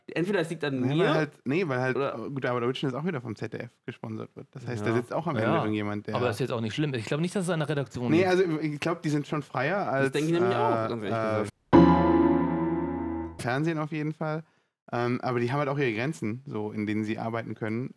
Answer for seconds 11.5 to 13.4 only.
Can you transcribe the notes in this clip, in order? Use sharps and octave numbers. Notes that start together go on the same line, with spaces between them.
E2 F3 C#4 B5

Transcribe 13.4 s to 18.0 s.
äh. Fernsehen auf jeden Fall. Ähm, aber die haben halt auch ihre Grenzen, so in denen sie arbeiten können.